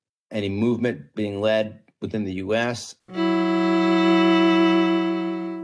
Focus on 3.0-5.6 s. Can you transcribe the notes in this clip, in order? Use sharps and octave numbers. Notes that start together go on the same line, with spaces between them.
F#3 E4